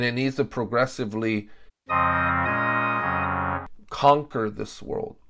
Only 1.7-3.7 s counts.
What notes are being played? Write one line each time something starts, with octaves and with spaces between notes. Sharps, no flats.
F2 C#3 F3 C4 D#5 D#6
A#2 G#3 C#4 D#5 D#6
F2 C#3 F#3 C#4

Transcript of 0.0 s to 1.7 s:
it needs to progressively